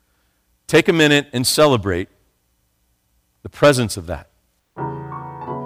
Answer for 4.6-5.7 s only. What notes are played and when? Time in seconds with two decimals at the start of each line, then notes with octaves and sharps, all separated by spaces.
4.76 E2 C#3 G3
5.12 C#6
5.41 A5
5.47 C#3 F#3 B3 E4 B5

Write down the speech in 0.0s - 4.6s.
Take a minute and celebrate the presence of that.